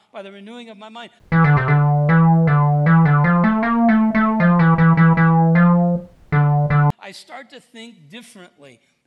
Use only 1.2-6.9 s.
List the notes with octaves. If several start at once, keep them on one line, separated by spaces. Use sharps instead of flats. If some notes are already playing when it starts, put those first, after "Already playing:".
E3
D3
C3
D3
E3
D3
E3
D3
F3
A3
A#3
A3
A3
F3
E3
E3
E3
E3
F3
D3
D3